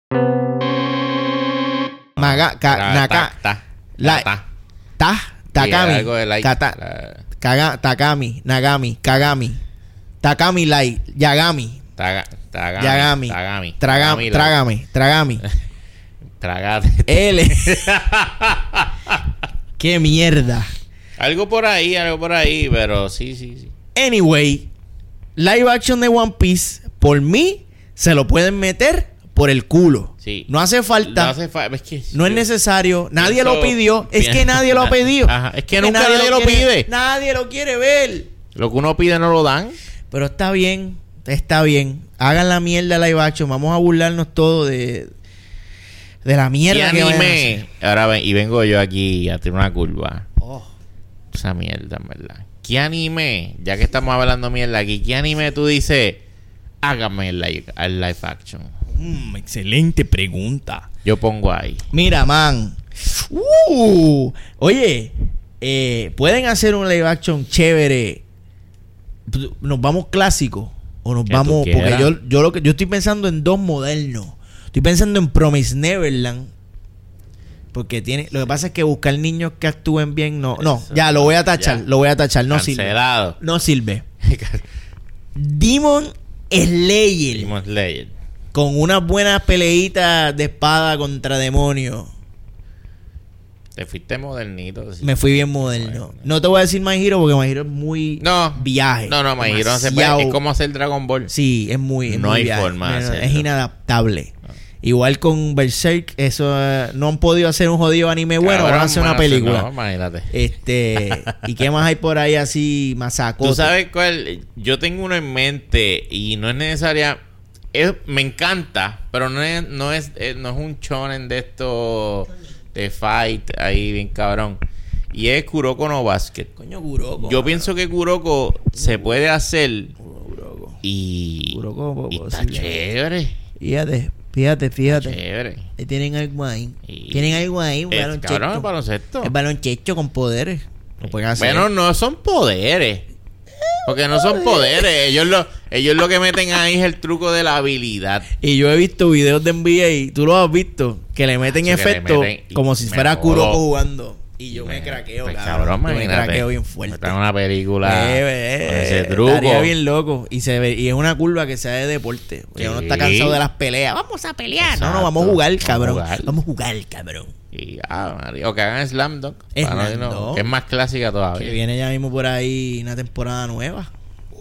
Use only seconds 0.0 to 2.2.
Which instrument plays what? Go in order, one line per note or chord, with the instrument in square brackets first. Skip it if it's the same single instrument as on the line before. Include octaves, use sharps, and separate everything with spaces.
[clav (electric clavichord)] C3 B3
[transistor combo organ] C4 C#4